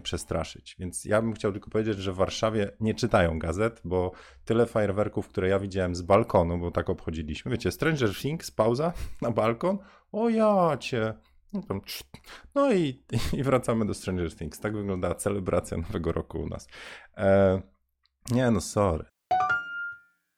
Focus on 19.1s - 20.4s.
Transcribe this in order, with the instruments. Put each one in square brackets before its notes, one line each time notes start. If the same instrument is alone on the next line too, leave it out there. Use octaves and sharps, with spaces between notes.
[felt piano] F#5
D6
F6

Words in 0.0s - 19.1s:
przestraszyć. Więc ja bym chciał tylko powiedzieć, że w Warszawie nie czytają gazet, bo tyle fajerwerków, które ja widziałem z balkonu, bo tak obchodziliśmy. Wiecie, Stranger Things, pauza na balkon. O ja cię. No, i, i wracamy do Stranger Things. Tak wygląda celebracja Nowego Roku u nas. E, nie, no sorry,